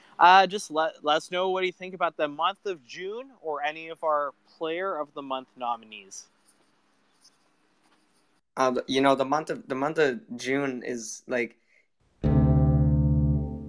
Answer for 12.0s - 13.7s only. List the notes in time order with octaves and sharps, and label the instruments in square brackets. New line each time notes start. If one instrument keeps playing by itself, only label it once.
[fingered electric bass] D2 C3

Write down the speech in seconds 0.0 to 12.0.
Uh, just let, let us know what you think about the month of June or any of our Player of the Month nominees. Uh, you know, the month of the month of June is like,